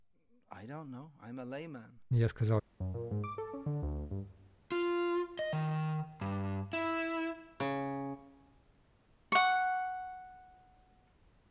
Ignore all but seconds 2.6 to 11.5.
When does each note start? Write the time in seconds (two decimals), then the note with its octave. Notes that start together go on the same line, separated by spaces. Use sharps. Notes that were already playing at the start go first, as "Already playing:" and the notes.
2.80 F#2
2.94 A#2
3.11 G#2
3.24 D6
3.38 A4
3.53 C#4
3.66 D3
3.83 D2
4.11 G2
4.72 F4
5.39 D#5
5.53 D#3
6.21 G2
6.73 E4
7.60 C#3
9.32 F#5 C#6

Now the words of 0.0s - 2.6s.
Я сказал,